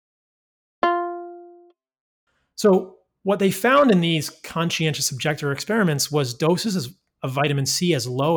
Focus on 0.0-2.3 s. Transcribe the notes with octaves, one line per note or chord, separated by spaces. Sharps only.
F4